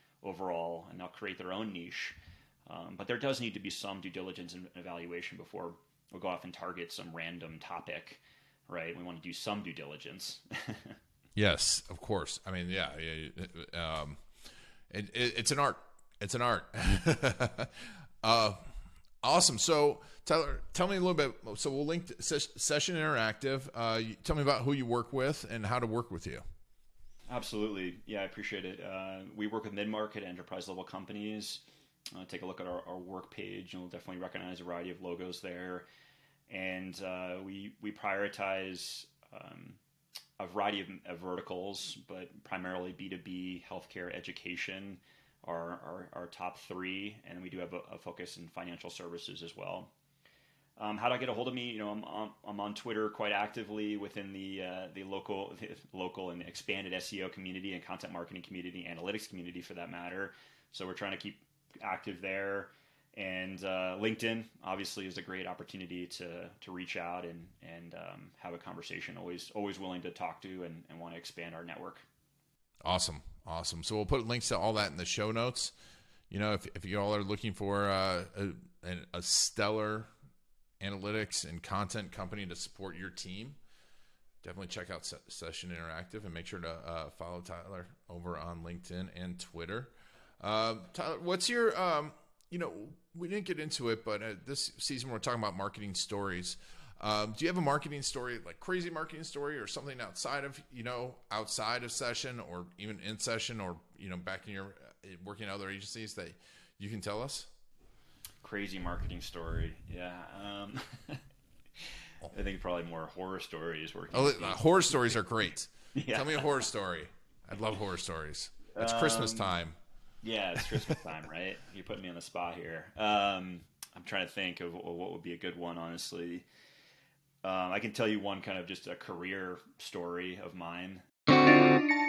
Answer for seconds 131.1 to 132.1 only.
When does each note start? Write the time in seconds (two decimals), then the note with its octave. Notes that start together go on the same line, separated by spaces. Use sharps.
131.28 D3 C4 F#4 C#6
131.47 D4 D#4 F4
131.89 A5 A#6 C#7